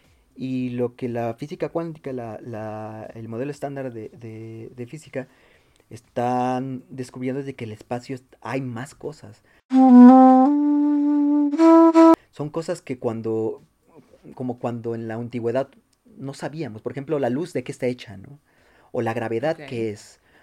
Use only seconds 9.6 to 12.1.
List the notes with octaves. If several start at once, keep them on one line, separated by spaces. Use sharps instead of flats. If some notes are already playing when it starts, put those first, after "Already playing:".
C4
B3
C4
D4
D4
E4
E4